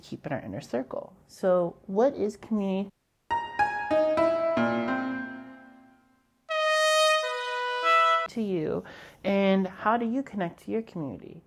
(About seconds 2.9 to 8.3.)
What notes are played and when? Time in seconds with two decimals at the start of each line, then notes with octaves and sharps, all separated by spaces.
3.31 A#5
3.59 G#5
3.91 D#4
4.17 E4
4.57 A#2
4.88 C4
6.51 D#5
7.25 B4
7.84 E5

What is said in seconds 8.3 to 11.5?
to you, and how do you connect to your community?